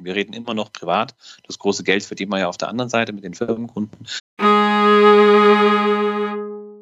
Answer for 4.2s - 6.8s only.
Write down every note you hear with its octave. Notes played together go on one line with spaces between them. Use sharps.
G#3 G#4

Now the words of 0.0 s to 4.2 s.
Wir reden immer noch privat. Das große Geld verdient man ja auf der anderen Seite mit den Firmenkunden.